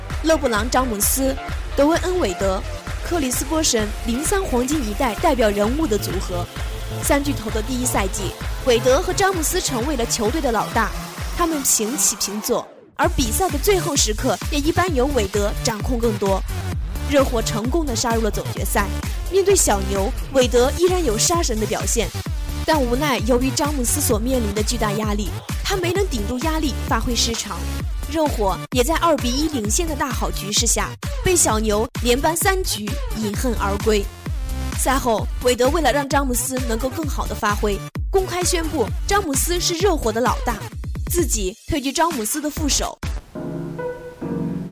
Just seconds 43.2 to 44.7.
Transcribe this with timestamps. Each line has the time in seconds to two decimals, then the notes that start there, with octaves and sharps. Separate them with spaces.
43.35 C#2 C#3 E3
43.78 B4
44.21 F#2 C#3 E3 A#3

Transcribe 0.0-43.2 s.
勒布朗·詹姆斯、德文恩·韦德、克里斯·波神零三黄金一代代表人物的组合。三巨头的第一赛季，韦德和詹姆斯成为了球队的老大，他们平起平坐。而比赛的最后时刻，也一般由韦德掌控更多。热火成功的杀入了总决赛。面对小牛，韦德依然有杀神的表现。但无奈，由于詹姆斯所面临的巨大压力，他没能顶住压力，发挥失常。热火也在二比一领先的大好局势下，被小牛连扳三局，饮恨而归。赛后，韦德为了让詹姆斯能够更好的发挥，公开宣布詹姆斯是热火的老大，自己退居詹姆斯的副手。